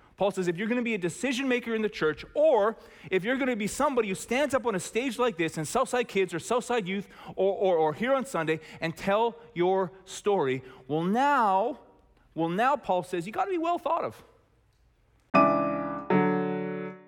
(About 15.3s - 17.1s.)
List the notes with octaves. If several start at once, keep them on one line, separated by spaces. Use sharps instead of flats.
C#2 E3 D4 E5 D6 D#7
D3 F#3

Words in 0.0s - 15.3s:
Paul says if you're going to be a decision maker in the church, or if you're going to be somebody who stands up on a stage like this in Southside Kids or Southside Youth or, or, or here on Sunday and tell your story, well, now, well, now Paul says you got to be well thought of.